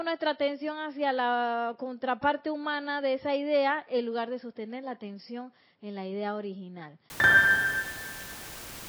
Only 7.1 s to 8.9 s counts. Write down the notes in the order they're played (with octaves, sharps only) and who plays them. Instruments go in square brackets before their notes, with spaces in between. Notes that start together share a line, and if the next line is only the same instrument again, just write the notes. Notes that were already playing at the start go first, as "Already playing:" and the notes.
[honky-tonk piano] G6 A6